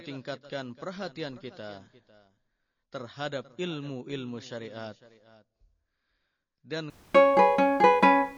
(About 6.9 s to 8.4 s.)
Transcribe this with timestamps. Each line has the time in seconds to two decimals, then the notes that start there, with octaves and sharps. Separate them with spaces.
7.14 C#4 C#5
7.37 G#4 B4
7.58 C#4
7.80 G#4 B4
8.02 C#4 B4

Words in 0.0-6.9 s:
tingkatkan perhatian kita terhadap ilmu-ilmu syariat dan